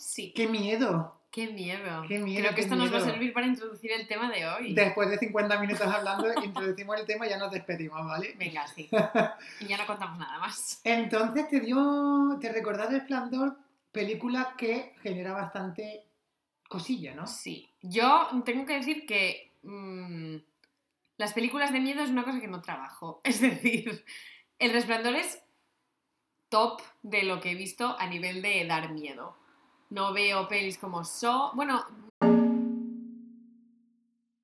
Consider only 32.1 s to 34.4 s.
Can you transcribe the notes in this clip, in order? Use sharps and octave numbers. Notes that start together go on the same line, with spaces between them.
F3 A#3 C4 G#4 D5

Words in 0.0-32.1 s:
Sí. ¡Qué miedo! Qué miedo. Qué miedo, Creo que esto nos va a miedo. servir para introducir el tema de hoy. Después de 50 minutos hablando, introducimos el tema y ya nos despedimos, ¿vale? Venga, sí. Y ya no contamos nada más. Entonces te dio. Te recordó el resplandor, película que genera bastante cosilla, ¿no? Sí. Yo tengo que decir que mm, las películas de miedo es una cosa que no trabajo. Es decir, El Resplandor es top de lo que he visto a nivel de dar miedo. No veo pelis como So. Bueno,